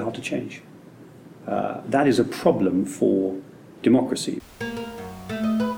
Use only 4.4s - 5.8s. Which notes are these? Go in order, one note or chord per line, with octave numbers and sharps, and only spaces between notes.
A#3
A#4
F#2
A3
D#5
B4